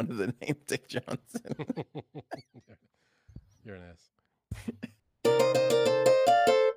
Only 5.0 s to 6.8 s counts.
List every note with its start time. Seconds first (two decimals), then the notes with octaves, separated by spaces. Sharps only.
5.24 C3 D#3 A#4 D5
5.39 C5 D#5
5.55 C5 D#5
5.70 A#4 D5
5.85 A4 C5
6.06 C5 D#5
6.27 D5 F5
6.47 A4 C5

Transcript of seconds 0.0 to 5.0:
under the name Dick Johnson. You're an ass.